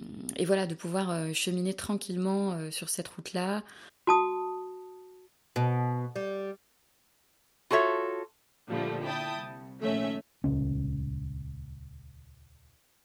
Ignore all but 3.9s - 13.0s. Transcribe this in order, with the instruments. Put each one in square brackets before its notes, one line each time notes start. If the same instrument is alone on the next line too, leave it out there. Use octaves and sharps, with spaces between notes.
[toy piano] F#4 A5 D#6
[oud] B2
G3
[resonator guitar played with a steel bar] F4 F#4 A4 C#5 E5
[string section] A#2 D3 F3 G3 A3
E4 G5 A5 D#6
C2
A#1 D#3 A3 C#4 E5
[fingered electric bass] D#1 C#2 C#4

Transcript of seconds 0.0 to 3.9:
et voilà, de pouvoir euh, cheminer tranquillement euh, sur cette route-là,